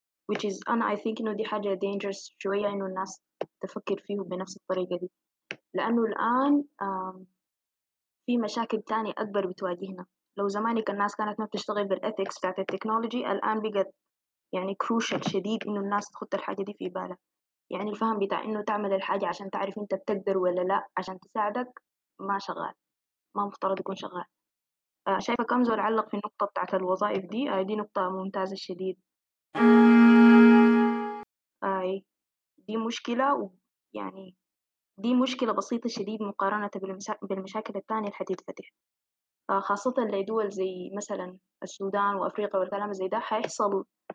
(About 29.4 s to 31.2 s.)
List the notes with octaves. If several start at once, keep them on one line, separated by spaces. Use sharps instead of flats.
A#3 G#4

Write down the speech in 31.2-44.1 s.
آي دي مشكلة ويعني دي مشكلة بسيطة شديد مقارنة بالمشاكل التانية اللي حتتفتح. آه، خاصة لدول زي مثلا السودان وأفريقيا والكلام زي ده حيحصل